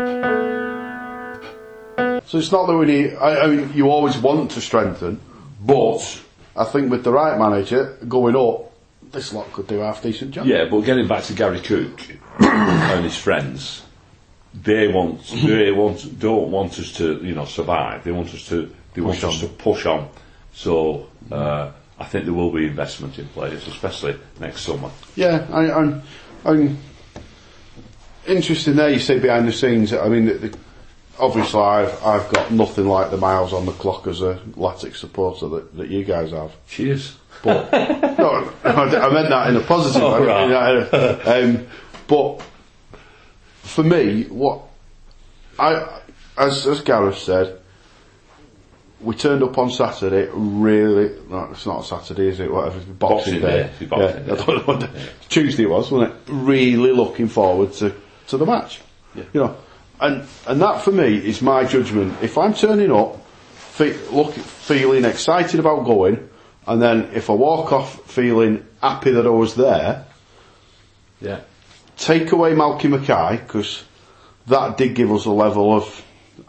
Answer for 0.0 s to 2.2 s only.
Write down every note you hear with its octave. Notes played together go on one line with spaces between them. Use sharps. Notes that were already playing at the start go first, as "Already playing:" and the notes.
Already playing: B3
B3
A3
B3